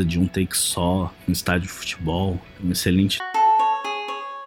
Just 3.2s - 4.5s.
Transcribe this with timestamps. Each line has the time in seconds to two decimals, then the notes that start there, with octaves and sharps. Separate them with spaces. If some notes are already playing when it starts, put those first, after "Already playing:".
Already playing: F#4
3.34 A4
3.59 C#5
3.84 G#4
4.08 C#5